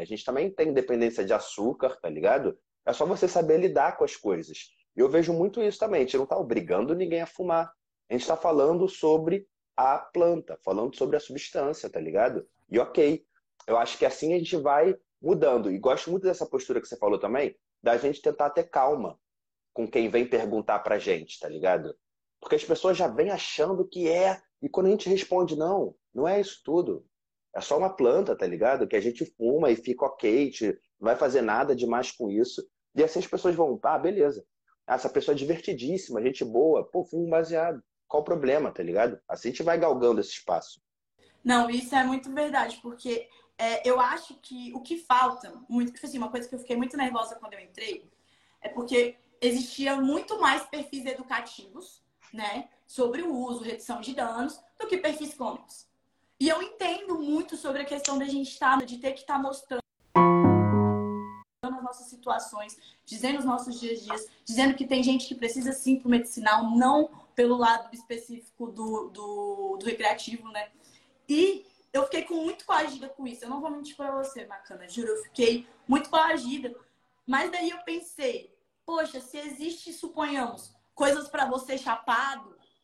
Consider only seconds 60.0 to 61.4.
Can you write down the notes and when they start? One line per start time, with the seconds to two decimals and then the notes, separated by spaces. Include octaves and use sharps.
60.16 F3 B5 C#6
60.44 G#2
60.73 G#3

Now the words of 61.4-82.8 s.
as nossas situações, dizendo os nossos dias a dias, dizendo que tem gente que precisa sim pro medicinal, não pelo lado específico do, do, do recreativo, né? E eu fiquei com muito coagida com isso. Eu não vou mentir pra você, Macana, juro, eu fiquei muito coagida. Mas daí eu pensei, poxa, se existe, suponhamos, coisas para você chapado,